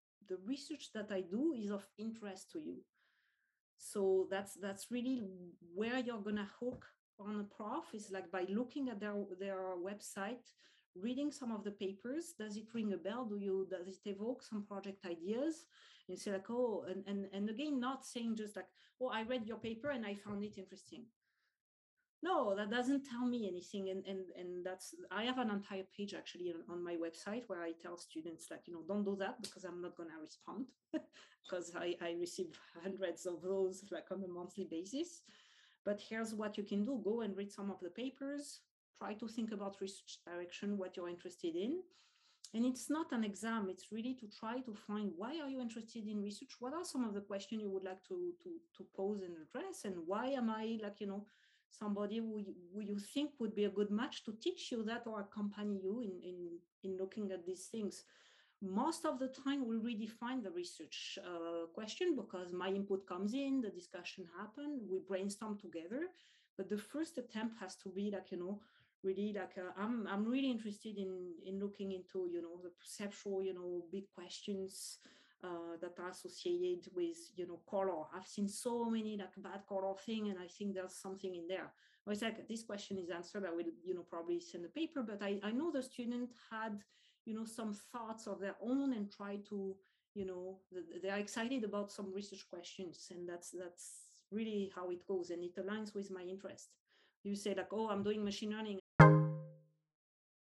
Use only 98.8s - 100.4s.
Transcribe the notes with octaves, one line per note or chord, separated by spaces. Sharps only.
D#3 G#4 C5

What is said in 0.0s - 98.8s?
the research that i do is of interest to you. So that's that's really where you're gonna hook on a prof is like by looking at their their website reading some of the papers. Does it ring a bell? Do you does it evoke some project ideas? And say like oh and, and and again not saying just like oh i read your paper and i found it interesting. No that doesn't tell me anything. And and and that's i have an entire page actually on, on my website where i tell students like you know don't do that because i'm not going to respond because I, I receive hundreds of those like on a monthly basis. But here's what you can do. Go and read some of the papers, try to think about research direction, what you're interested in. And it's not an exam, it's really to try to find why are you interested in research? What are some of the questions you would like to, to, to pose and address? And why am I like, you know, somebody who, who you think would be a good match to teach you that or accompany you in, in, in looking at these things? most of the time we redefine the research uh, question because my input comes in, the discussion happen, we brainstorm together. But the first attempt has to be like, you know, really like uh, I'm, I'm really interested in, in looking into, you know, the perceptual, you know, big questions uh, that are associated with, you know, color. I've seen so many like bad color thing and I think there's something in there. I was like, this question is answered. I will, you know, probably send a paper, but I, I know the student had you know, some thoughts of their own and try to, you know, they're excited about some research questions. And that's, that's really how it goes. And it aligns with my interest. You say like, oh, I'm doing machine learning.